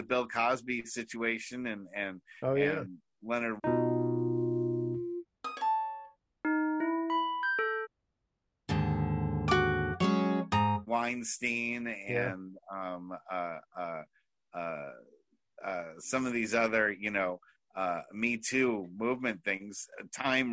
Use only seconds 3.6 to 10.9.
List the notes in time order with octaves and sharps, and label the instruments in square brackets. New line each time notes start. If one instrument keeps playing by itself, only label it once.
[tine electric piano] B2 D#4 [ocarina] F4
[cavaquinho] D#6
C#5 A5
[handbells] D#4
E4
B5
G6
A4
[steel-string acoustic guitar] D#2 G#2 D3
[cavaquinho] F#4 D6
[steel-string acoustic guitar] F#3 G#3 C#4 [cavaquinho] C#5
[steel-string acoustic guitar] G#2 [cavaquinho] A#5 D#6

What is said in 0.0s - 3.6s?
Bill Cosby situation and and Oh, yeah. and Leonard